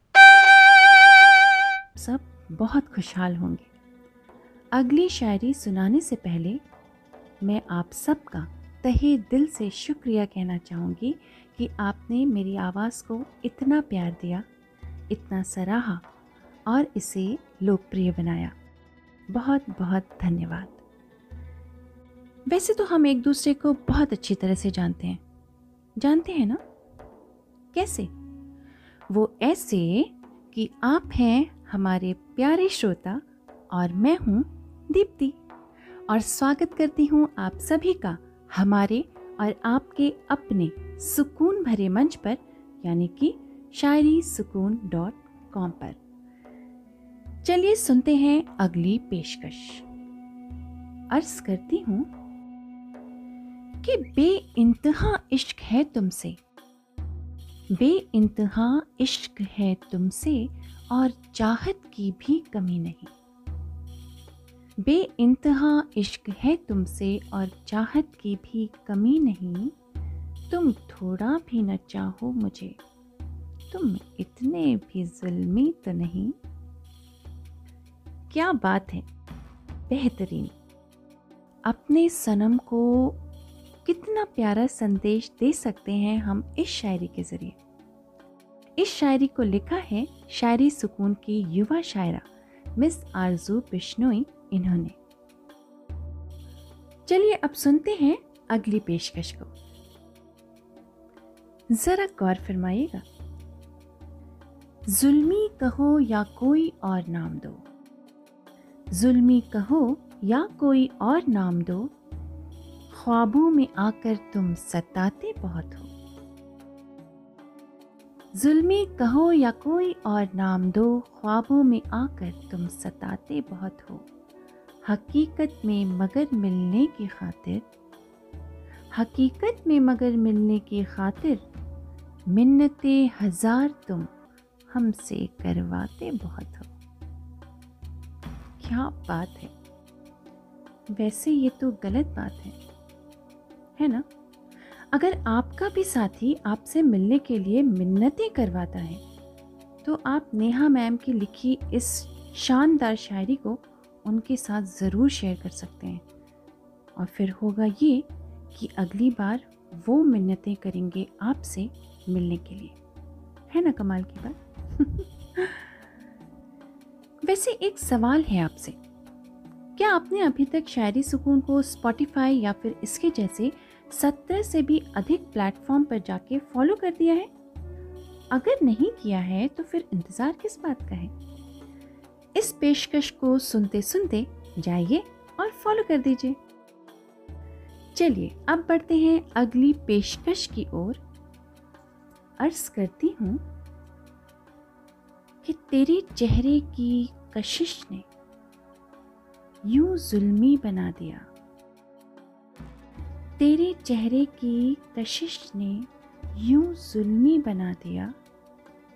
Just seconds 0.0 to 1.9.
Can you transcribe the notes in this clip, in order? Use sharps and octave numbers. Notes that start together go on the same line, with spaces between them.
G5
G5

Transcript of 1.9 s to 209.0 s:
सब बहुत खुशहाल होंगे। अगली शायरी सुनाने से पहले मैं आप सबका तहे दिल से शुक्रिया कहना चाहूँगी कि आपने मेरी आवाज़ को इतना प्यार दिया, इतना सराहा और इसे लोकप्रिय बनाया। बहुत बहुत धन्यवाद। वैसे तो हम एक दूसरे को बहुत अच्छी तरह से जानते हैं। जानते हैं ना? कैसे? वो ऐसे कि आप हैं हमारे प्यारे श्रोता और मैं हूँ दीप्ति। और स्वागत करती हूँ आप सभी का हमारे और आपके अपने सुकून भरे मंच पर, यानी कि शायरी सुकून डॉट कॉम पर। चलिए सुनते हैं अगली पेशकश। अर्ज़ करती हूँ कि बे इंतहा इश्क है तुमसे। बे इंतहा इश्क है तुमसे और चाहत की भी कमी नहीं। बे इंतहा इश्क है तुमसे और चाहत की भी कमी नहीं। तुम थोड़ा भी न चाहो मुझे। तुम इतने भी जुल्मी तो नहीं। क्या बात है? बेहतरीन। अपने सनम को कितना प्यारा संदेश दे सकते हैं हम इस शायरी के ज़रिए। इस शायरी को लिखा है शायरी सुकून की युवा शायरा, मिस आरज़ू बिश्नोई इन्होंने। चलिए अब सुनते हैं अगली पेशकश को। जरा गौर फरमाइएगा। जुल्मी कहो या कोई और नाम दो। जुल्मी कहो या कोई और नाम दो, ख्वाबों में आकर तुम सताते बहुत हो। जुल्मी कहो या कोई और नाम दो, ख्वाबों में आकर तुम सताते बहुत हो। हकीकत में मगर मिलने की खातिर, हकीकत में मगर मिलने की खातिर मिन्नते हज़ार तुम हमसे करवाते बहुत हो। क्या बात है? वैसे ये तो गलत बात है। है ना? अगर आपका भी साथी आपसे मिलने के लिए मिन्नतें करवाता है तो आप नेहा मैम की लिखी इस शानदार शायरी को उनके साथ ज़रूर शेयर कर सकते हैं। और फिर होगा ये कि अगली बार वो मिन्नतें करेंगे आपसे मिलने के लिए। है ना कमाल की बात? वैसे एक सवाल है आपसे। क्या आपने अभी तक शायरी सुकून को स्पॉटिफाई या फिर इसके जैसे सत्रह से भी अधिक प्लेटफॉर्म पर जाके फॉलो कर दिया है? अगर नहीं किया है तो फिर इंतज़ार किस बात का है? इस पेशकश को सुनते सुनते जाइए और फॉलो कर दीजिए। चलिए, अब बढ़ते हैं अगली पेशकश की ओर। अर्ज़ करती हूँ कि तेरे चेहरे की कशिश ने यूँ जुल्मी बना दिया। तेरे चेहरे की कशिश ने यूँ जुल्मी बना दिया।